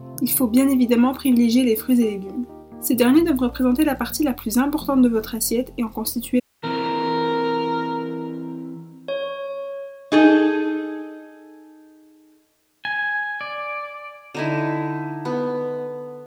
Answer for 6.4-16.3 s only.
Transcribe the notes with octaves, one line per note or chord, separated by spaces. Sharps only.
E3 C4 A#4
C#5
D#4 G#4 A4
G#5
D5
D3 D#4 E4
B3